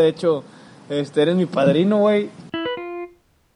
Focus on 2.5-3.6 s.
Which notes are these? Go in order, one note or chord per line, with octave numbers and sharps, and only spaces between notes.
E4
B4
F4